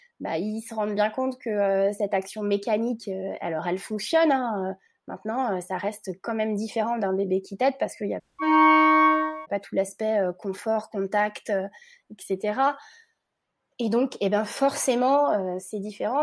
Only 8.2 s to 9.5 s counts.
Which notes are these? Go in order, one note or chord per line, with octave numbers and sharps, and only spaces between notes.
D#4 C#6